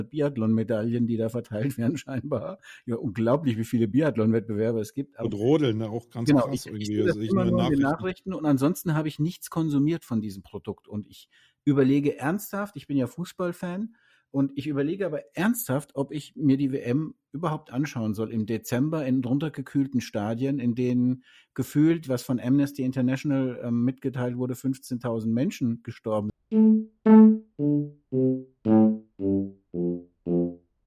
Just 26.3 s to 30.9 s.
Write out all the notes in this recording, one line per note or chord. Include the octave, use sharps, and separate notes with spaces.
A3
A3
D3
C3
A2
G2
F2
F2